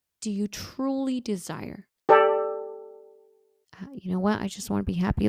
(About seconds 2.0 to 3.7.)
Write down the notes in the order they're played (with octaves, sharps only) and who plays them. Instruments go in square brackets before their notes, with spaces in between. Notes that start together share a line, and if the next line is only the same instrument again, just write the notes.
[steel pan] G4 A4 D5